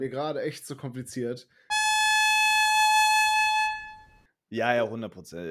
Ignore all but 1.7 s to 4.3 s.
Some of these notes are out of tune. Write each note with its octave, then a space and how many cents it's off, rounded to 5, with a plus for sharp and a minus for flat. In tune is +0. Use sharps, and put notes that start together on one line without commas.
A5 -40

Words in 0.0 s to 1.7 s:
mir gerade echt zu kompliziert.